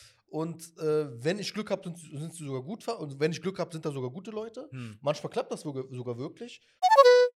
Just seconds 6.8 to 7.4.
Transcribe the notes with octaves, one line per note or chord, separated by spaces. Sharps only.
F#5
A5
C#5
B4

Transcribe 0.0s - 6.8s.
Und äh, wenn ich Glück habe, sind, sind sie sogar gut. Und wenn ich Glück habe, sind da sogar gute Leute. Hm. Manchmal klappt das sogar, sogar wirklich.